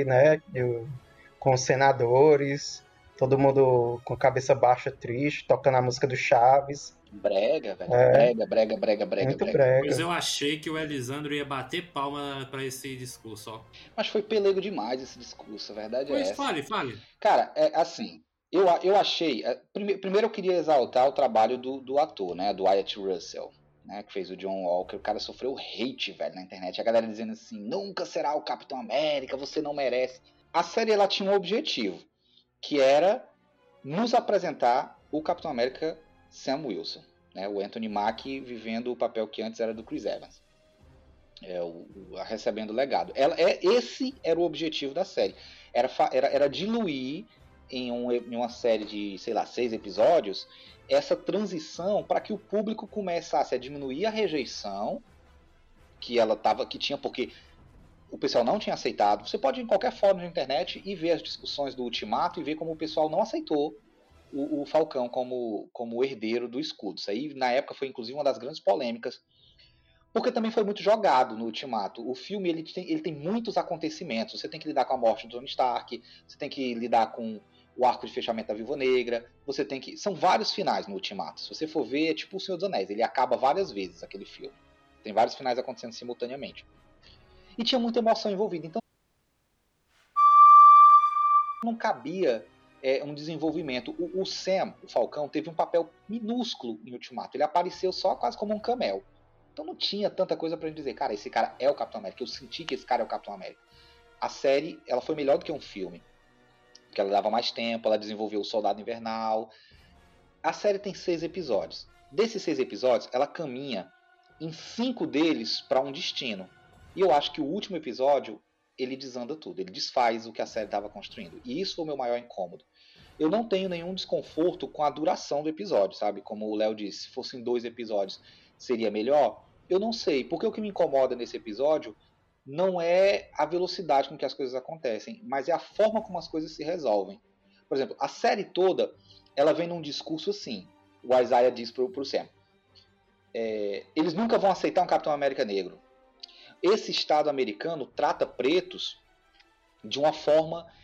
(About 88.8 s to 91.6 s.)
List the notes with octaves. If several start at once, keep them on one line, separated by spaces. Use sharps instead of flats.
D6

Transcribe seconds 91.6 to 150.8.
não cabia é, um desenvolvimento. O, o Sam, o Falcão, teve um papel minúsculo em Ultimato. Ele apareceu só quase como um camel. Então não tinha tanta coisa gente dizer, cara, esse cara é o Capitão América. Eu senti que esse cara é o Capitão América. A série, ela foi melhor do que um filme. Porque ela dava mais tempo, ela desenvolveu o Soldado Invernal. A série tem seis episódios. Desses seis episódios, ela caminha em cinco deles para um destino. E eu acho que o último episódio, ele desanda tudo. Ele desfaz o que a série estava construindo. E isso foi o meu maior incômodo. Eu não tenho nenhum desconforto com a duração do episódio, sabe? Como o Léo disse, se fossem dois episódios, seria melhor? Eu não sei, porque o que me incomoda nesse episódio não é a velocidade com que as coisas acontecem, mas é a forma como as coisas se resolvem. Por exemplo, a série toda, ela vem num discurso assim, o Isaiah diz pro, pro Sam, é, eles nunca vão aceitar um Capitão América negro. Esse Estado americano trata pretos de uma forma